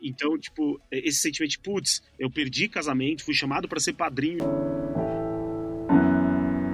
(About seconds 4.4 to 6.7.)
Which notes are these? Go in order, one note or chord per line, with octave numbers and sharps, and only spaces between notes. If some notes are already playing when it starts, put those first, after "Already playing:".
Already playing: E2 D3 G3 C#4 E4
A2 E3 A3 E4 G4
F#2 E3 B3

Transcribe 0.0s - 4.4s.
Então, tipo, é, esse sentimento de, putz, eu perdi casamento, fui chamado para ser padrinho